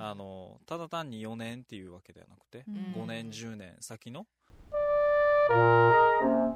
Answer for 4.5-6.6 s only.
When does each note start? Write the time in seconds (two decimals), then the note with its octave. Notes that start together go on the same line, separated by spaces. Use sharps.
4.74 D5
5.49 A#2 A#4
5.91 G#4 D#5 A#5
6.22 C3 A#3 C#4